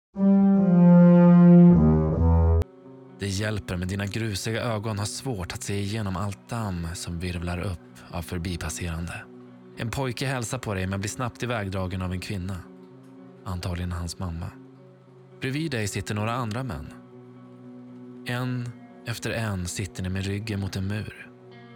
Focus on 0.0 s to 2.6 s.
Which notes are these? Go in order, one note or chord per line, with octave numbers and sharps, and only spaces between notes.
G3
F3
D#2
E2